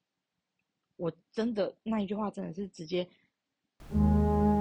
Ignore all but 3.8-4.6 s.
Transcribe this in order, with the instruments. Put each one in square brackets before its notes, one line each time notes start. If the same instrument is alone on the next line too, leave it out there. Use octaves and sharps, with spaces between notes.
[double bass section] D#2 G#3